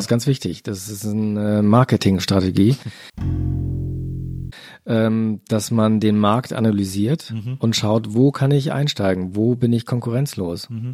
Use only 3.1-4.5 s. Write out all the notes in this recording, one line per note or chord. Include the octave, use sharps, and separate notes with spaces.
F1 A#3